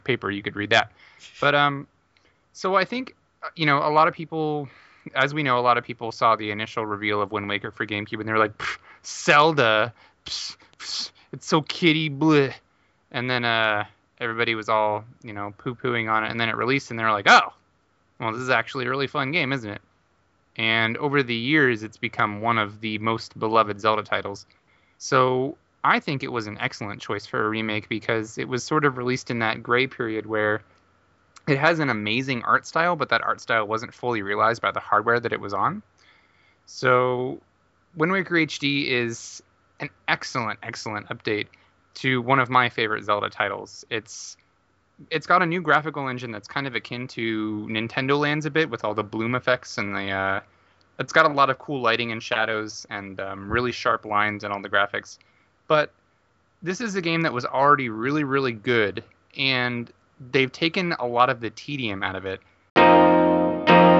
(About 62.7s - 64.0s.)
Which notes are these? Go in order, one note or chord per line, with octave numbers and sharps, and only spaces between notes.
F2 F3 A#3 D#4
F2 F3 A#3 D#4